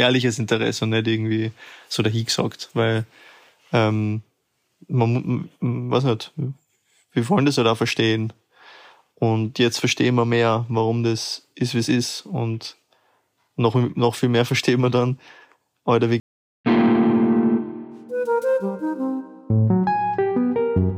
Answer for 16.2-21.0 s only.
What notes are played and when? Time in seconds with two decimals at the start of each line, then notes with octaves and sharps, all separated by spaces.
16.66 A3 A#3 D#4 F4 G4
18.10 B4
18.26 A#4
18.43 C5
18.61 G3
18.80 D#4
18.97 C4
19.50 A2
19.70 F#3
19.87 G#5
20.18 G4
20.36 B3
20.56 A#4
20.76 F#2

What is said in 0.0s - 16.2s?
ehrliches Interesse und nicht irgendwie so dahin gesagt. Weil ähm, man, weiß nicht, wir wollen das halt auch verstehen. Und jetzt verstehen wir mehr, warum das ist, wie es ist. Und noch, noch viel mehr verstehen wir dann, Alter, wie